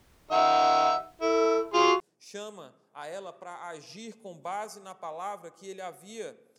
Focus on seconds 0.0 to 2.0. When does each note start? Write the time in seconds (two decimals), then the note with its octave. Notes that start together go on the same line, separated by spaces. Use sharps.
0.31 D#3 D#4 E5 F#5
1.21 E4 A4
1.74 F4 F#4 G#4 C6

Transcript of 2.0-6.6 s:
chama a ela para agir com base na palavra que ele havia